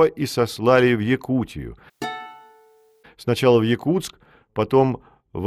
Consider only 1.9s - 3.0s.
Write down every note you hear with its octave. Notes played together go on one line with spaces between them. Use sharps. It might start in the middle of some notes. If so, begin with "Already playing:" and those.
A4 F#5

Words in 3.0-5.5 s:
сначала в Якутск, потом в